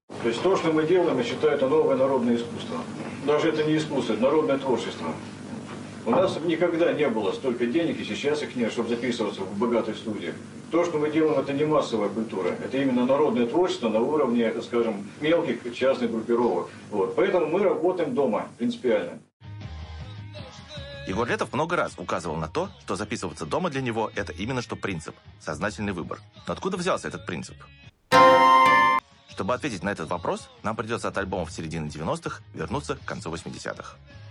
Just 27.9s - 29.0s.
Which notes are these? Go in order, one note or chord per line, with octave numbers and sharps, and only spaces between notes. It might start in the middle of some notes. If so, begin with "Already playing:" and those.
C4 F4 A#5 C6
D5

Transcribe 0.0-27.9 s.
То есть то, что мы делаем, я считаю, это новое народное искусство. Даже это не искусство, это народное творчество. У нас никогда не было столько денег, и сейчас их нет, чтобы записываться в богатой студии. То, что мы делаем, это не массовая культура. Это именно народное творчество на уровне, скажем, мелких частных группировок. Вот. Поэтому мы работаем дома принципиально. Егор Летов много раз указывал на то, что записываться дома для него– это именно что принцип, сознательный выбор. Но откуда взялся этот принцип?